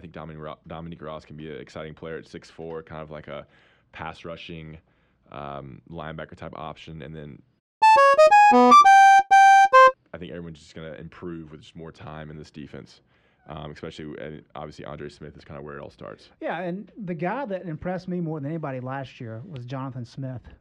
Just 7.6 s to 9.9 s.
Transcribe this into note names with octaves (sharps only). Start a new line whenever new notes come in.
A5
C#5
D#5
G#5
B3
D6
G5
G5
C5